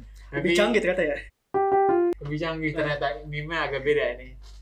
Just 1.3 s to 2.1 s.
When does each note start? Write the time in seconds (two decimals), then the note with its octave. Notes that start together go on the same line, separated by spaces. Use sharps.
1.54 G4
1.72 G4
1.89 F4